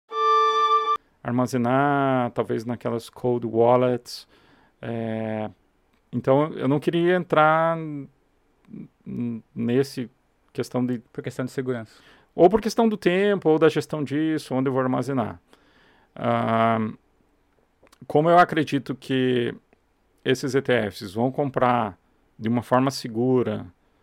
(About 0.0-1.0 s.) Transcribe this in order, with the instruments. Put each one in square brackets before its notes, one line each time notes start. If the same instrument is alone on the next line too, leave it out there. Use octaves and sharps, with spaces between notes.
[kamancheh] A4 D6